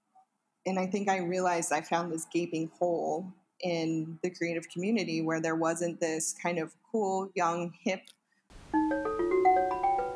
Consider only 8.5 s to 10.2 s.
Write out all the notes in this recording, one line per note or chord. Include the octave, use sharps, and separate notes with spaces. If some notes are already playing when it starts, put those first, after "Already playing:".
D#4
C#5
A4
F4
F#4
F#5
C#5
B5
G5
B4